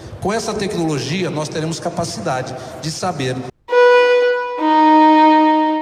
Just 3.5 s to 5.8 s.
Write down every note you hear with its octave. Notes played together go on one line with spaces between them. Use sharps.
B4
D#4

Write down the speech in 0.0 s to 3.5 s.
Com essa tecnologia, nós teremos capacidade de saber